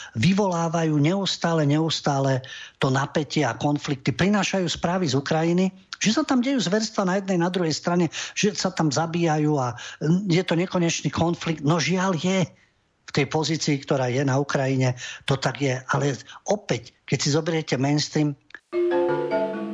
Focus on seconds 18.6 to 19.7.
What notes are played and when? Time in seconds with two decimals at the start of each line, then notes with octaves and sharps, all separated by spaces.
18.73 F4 D#5
18.91 C#4 F4 C5 F#5
19.08 D3 C#4 F#4 A4 B4
19.31 G3 C#4 A4 E5
19.53 G#3 E4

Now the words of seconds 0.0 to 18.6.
vyvolávajú neustále, neustále to napätie a konflikty. Prinášajú správy z Ukrajiny, že sa tam dejú zverstva na jednej, na druhej strane, že sa tam zabíjajú a je to nekonečný konflikt. No žiaľ je v tej pozícii, ktorá je na Ukrajine, to tak je. Ale opäť, keď si zoberiete mainstream,